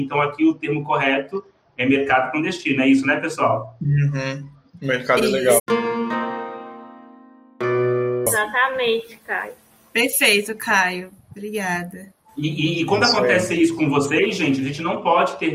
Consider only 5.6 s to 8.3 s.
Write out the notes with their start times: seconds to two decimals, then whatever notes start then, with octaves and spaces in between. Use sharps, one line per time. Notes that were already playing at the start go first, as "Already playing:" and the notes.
5.68 A#3 F4
6.10 C4 D#4
7.60 B2 D5